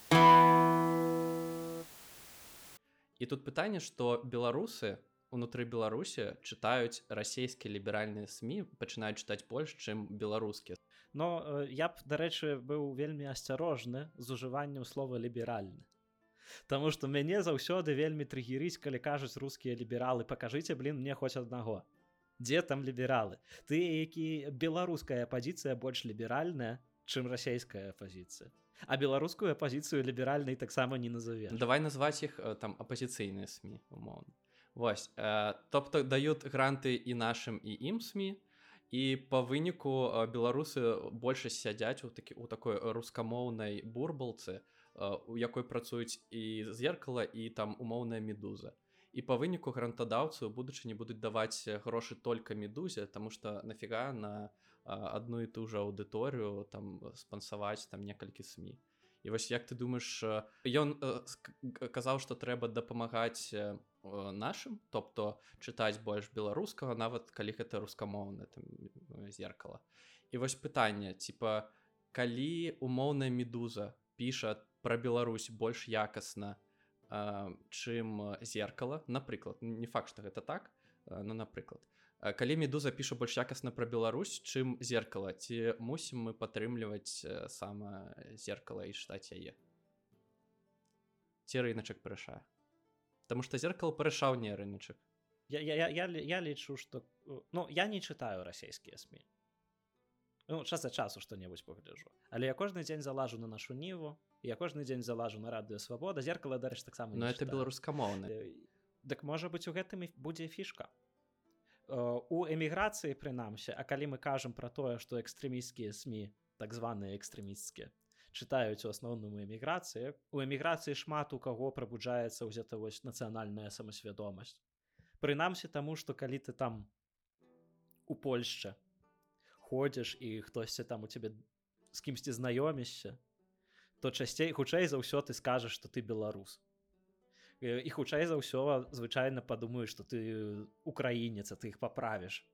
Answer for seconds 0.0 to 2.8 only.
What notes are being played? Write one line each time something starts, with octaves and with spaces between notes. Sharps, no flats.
E3 B3